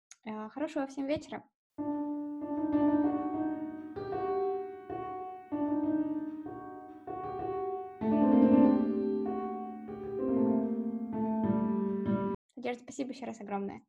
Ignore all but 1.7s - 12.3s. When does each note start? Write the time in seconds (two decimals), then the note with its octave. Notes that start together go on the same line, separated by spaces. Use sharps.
1.78 D4
2.41 D4
2.57 D#4
2.72 D4
2.87 D#4
3.04 F#4
3.34 D#4
3.96 G4
4.12 F#4
4.90 F#4
5.52 D4
5.68 D#4
5.83 D#4
6.46 F#4
7.07 F#4
7.23 G4
7.39 F#4
8.01 A3
8.11 D4
8.22 C4
8.32 A#3
8.42 C4
8.52 D4
8.64 G4
9.26 F#4
9.88 G4
10.03 G4
10.19 C4
10.28 A#3
10.36 A3
10.45 A#3
11.13 A3
11.43 G3
12.06 G3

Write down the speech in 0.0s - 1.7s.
А, хорошего всем вечера.